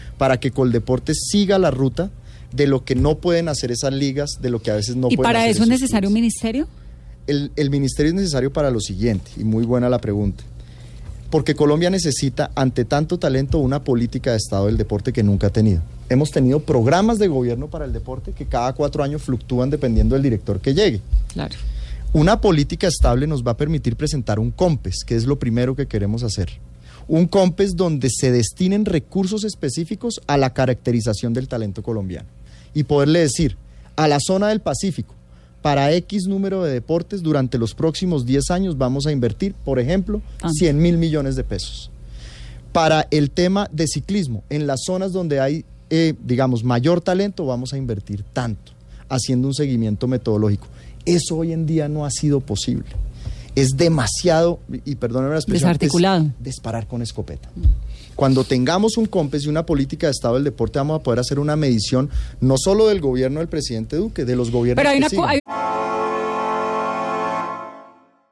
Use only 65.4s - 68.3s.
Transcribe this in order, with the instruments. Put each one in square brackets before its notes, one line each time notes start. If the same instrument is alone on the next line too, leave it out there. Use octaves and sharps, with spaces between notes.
[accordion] F2 A2 A3 C#4 F4 A4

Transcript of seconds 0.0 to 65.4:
para que Coldeportes siga la ruta de lo que no pueden hacer esas ligas, de lo que a veces no ¿Y pueden para hacer eso es necesario un ministerio? El, el ministerio es necesario para lo siguiente, y muy buena la pregunta. Porque Colombia necesita, ante tanto talento, una política de Estado del deporte que nunca ha tenido. Hemos tenido programas de gobierno para el deporte que cada cuatro años fluctúan dependiendo del director que llegue. Claro. Una política estable nos va a permitir presentar un COMPES, que es lo primero que queremos hacer. Un COMPES donde se destinen recursos específicos a la caracterización del talento colombiano. Y poderle decir, a la zona del Pacífico, para X número de deportes, durante los próximos 10 años vamos a invertir, por ejemplo, Tanto. 100 mil millones de pesos. Para el tema de ciclismo, en las zonas donde hay, eh, digamos, mayor talento, vamos a invertir tanto, haciendo un seguimiento metodológico. Eso hoy en día no ha sido posible. Es demasiado, y perdónenme la expresión, es Desarticulado. disparar con escopeta. Cuando tengamos un COMPES y una política de Estado del deporte, vamos a poder hacer una medición no solo del gobierno del presidente Duque, de los gobiernos Pero hay que una, hay